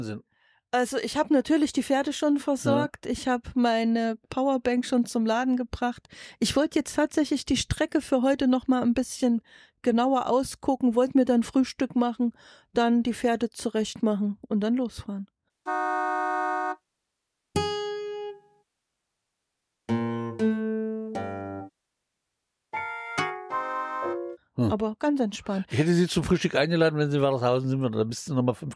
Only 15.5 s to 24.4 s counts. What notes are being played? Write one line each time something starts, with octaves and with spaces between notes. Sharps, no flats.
D#4 F#4
G#4
A#2
A3
G2
A#4 F5 A5 C#7
F#4 G#4
C4 D#4 C5 C6
F4 B4 C#5